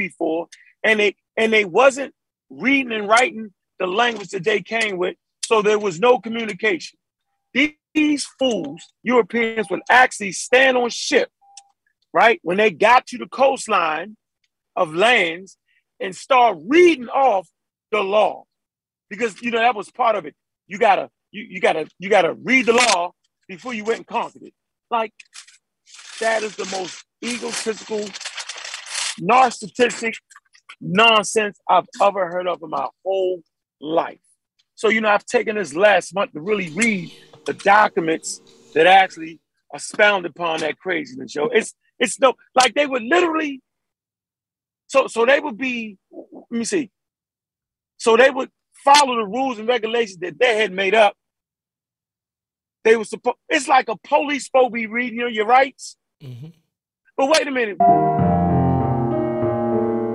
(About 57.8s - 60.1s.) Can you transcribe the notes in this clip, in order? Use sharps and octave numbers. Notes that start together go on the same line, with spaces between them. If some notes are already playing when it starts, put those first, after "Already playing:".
Already playing: G3 F5
D#3
F2
C3
A#2
D#4
A#2
A3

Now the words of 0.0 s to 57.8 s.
before, and they and they wasn't reading and writing the language that they came with, so there was no communication. These fools, Europeans, would actually stand on ship, right? When they got to the coastline of lands and start reading off the law. Because you know that was part of it. You gotta, you, you gotta, you gotta read the law before you went and conquered it. Like that is the most egotistical, narcissistic nonsense I've ever heard of in my whole life. So, you know, I've taken this last month to really read the documents that actually expound upon that craziness, yo. It's it's no like they would literally so so they would be let me see. So they would follow the rules and regulations that they had made up. They were supposed it's like a police supposed to be reading you your rights. Mhm. But wait a minute,